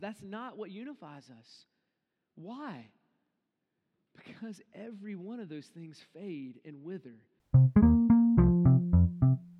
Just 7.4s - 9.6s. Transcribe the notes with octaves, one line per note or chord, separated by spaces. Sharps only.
C3
G#3
D#2 A#3
A#3
C2 F3
C3
F2
C3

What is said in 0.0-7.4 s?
That's not what unifies us. Why? Because every one of those things fade and wither,